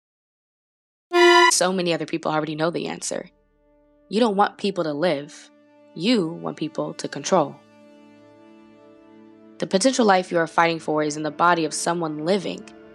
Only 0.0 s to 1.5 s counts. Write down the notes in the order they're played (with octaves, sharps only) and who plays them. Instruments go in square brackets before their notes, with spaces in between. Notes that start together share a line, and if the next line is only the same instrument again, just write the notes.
[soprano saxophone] F4 [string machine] B5